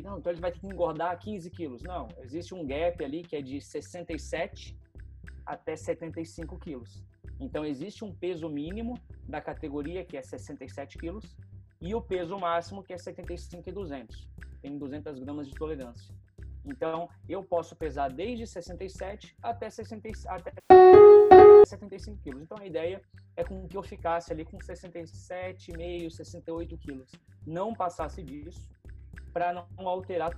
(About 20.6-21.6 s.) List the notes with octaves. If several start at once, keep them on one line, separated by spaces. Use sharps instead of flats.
F#4
G#4
F#4
G#4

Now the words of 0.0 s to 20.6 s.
não, então ele vai ter que engordar 15 quilos. Não, existe um gap ali que é de 67 até 75 quilos. Então, existe um peso mínimo da categoria, que é 67 quilos, e o peso máximo, que é 75 e 200. Tem 200 gramas de tolerância. Então, eu posso pesar desde 67 até, 60, até